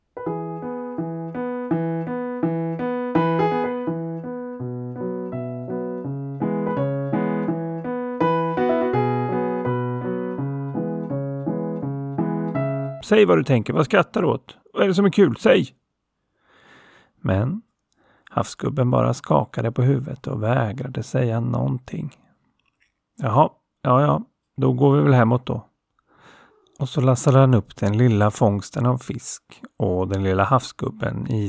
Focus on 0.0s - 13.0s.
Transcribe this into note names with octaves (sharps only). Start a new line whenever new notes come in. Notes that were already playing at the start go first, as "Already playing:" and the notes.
B4
E3 G#4
B3
E3
B3
E3
B3
E3
B3
E3 B4
G#4
B3
B4
E3
B3
B2
F#3 B3
B2 E5
F#3 B3
C#3
E3 G#3 B3
B4
C#3 C#5
E3 G#3 B3
E3
B3
E3 B4
B3 F#4
E4
F#4
B2 G#4
F#3 B3
B2 B4
F#3 B3
C#3
E3 G#3 B3
C#3 C#5
E3 G#3 B3
C#3
E3 G#3 B3
C#3 E5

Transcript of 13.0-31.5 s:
Säg vad du tänker. Vad skrattar du åt? Vad är det som är kul? Säg! Men Havsgubben bara skakade på huvudet och vägrade säga någonting. Jaha, ja ja, då går vi väl hemåt då. Och så lassade han upp den lilla fångsten av fisk och den lilla havsgubben i